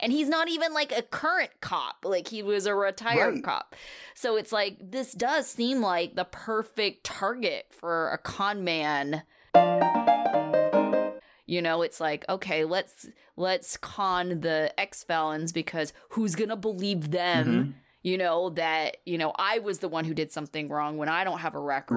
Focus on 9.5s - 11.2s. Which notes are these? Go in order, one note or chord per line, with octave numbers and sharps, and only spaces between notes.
F3 D5 F5
G5 A#5
A#3 D4
F5 G#5
G5
D#3 D5 F5
C5 D#5
G#3 C4 D#4 A#4 D5
C5 D#5